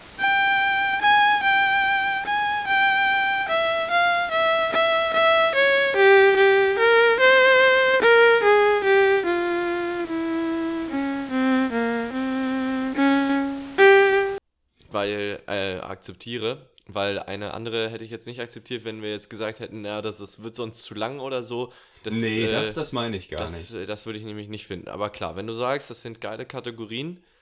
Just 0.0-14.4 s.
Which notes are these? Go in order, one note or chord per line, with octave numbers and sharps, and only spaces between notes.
G5
G#5
G5
G#5
G5
E5
F5
E5
E5
E5
C#5
G4
G4
A#4
C5
A#4
G#4
G4
F4
E4
C#4
C4
A#3
C4
C#4
G4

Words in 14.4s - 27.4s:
weil, äh, akzeptiere. Weil eine andere hätte ich jetzt nicht akzeptiert, wenn wir jetzt gesagt hätten, ja, das, das wird sonst zu lang oder so. Das, nee, äh, das, das meine ich gar das, nicht. äh, das würde ich nämlich nicht finden. Aber klar, wenn du sagst, das sind geile Kategorien